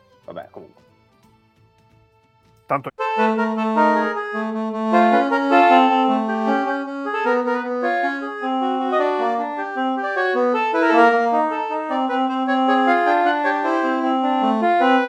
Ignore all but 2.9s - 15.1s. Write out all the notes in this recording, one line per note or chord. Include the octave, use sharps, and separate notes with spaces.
A4 C5
A3 B4
A3 A#4
A3 A4
D#4 A#4
G#4
G#4
A3
A3
A3
F4 C5
C#4 B4
C#4 A#4
F4 A4
C4
C4
A3
G4
C#4
C#4
C#4
G#4
A4
B3 A#4
B3 A#4
B4
B3
F4 C#5
C#4
G#4
C4
F#4
F#4
D#5
D4 D5
A#3
D4
G4
C4
G4
D5
F#4 C#5
B3
A4
E4 B4
A#4
A4
A#3 A#4
A#3
D#4
A4
D#4
C4 D5
C4 B4
C4 C5
C4 C#5
G#4 C#5
F4 F5
D4 G5
D4 F#5
G4 C#5
E4 C5
C4
C4
D4
A3
F4
C4 B4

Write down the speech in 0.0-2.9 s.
Vabbè, comunque. Tanto